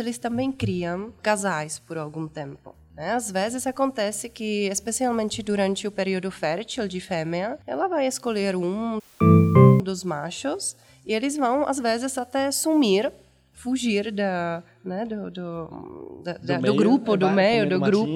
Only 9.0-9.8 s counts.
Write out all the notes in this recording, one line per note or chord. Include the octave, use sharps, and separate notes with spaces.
G2 E3 A3 D6
C3 G3 C4 C6